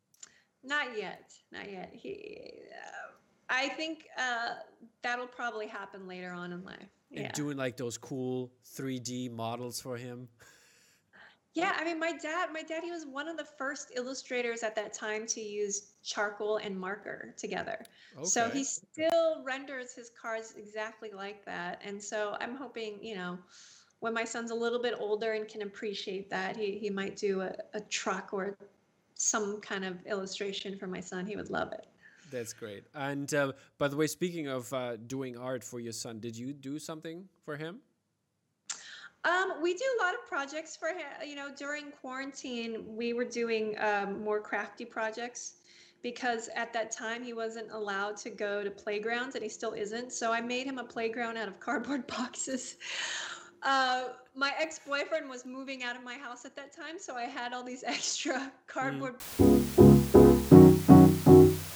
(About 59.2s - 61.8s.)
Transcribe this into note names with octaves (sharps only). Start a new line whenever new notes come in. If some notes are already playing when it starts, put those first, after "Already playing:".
C#2 C#3 G#3 B3 F4
C#2 C#3 G#3 B3 F4
C#2 C#3 G#3 B3 F4
F#2 D#3 F#3 C#4 F#4
F#2 D#3 F#3 C#4 F#4
F#2 D#3 F#3 C#4 F#4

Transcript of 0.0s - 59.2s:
Not yet. Not yet. He. Uh, I think uh, that'll probably happen later on in life. And yeah. doing like those cool 3D models for him. Yeah, I mean, my dad, my dad, he was one of the first illustrators at that time to use charcoal and marker together. Okay. So he still renders his cards exactly like that. And so I'm hoping, you know, when my son's a little bit older and can appreciate that, he, he might do a, a truck or some kind of illustration for my son. He would love it. That's great. And uh, by the way, speaking of uh, doing art for your son, did you do something for him? Um, we do a lot of projects for. You know, during quarantine, we were doing um, more crafty projects because at that time he wasn't allowed to go to playgrounds and he still isn't. So I made him a playground out of cardboard boxes. Uh, my ex-boyfriend was moving out of my house at that time, so I had all these extra cardboard mm.